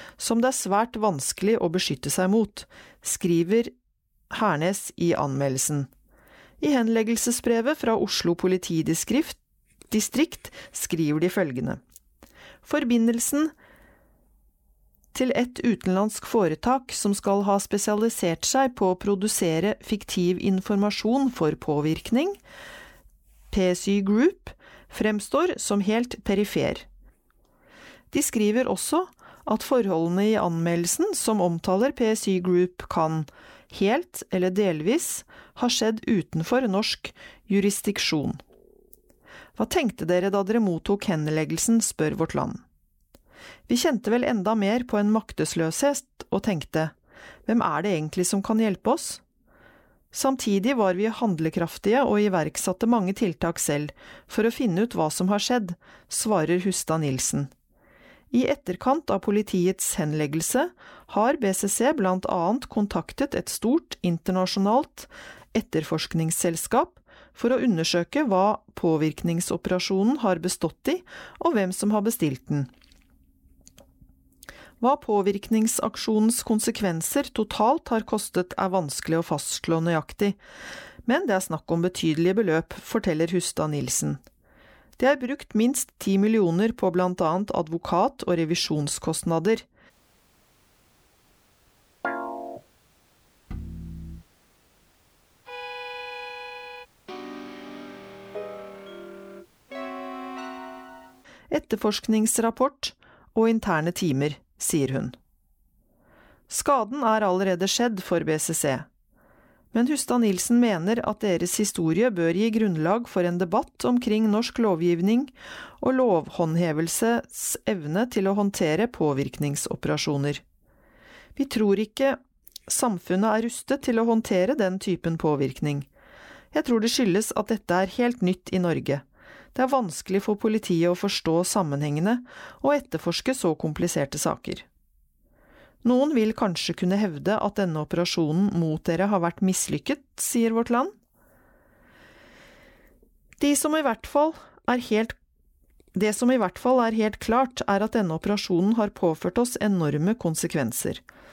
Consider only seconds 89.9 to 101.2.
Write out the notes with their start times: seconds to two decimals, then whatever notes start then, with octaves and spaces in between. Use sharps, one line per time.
92.05 A#3 C#4 E4 F4 F5
93.51 D1 E3
95.48 B4 G#5
97.08 G3 B3 D4 D#4 F#4 D#6
98.34 G#4 B4 D#5 G#5 E6
98.86 F4
99.72 C4 F#4 C#5 E5
100.37 E5 A#5 F#6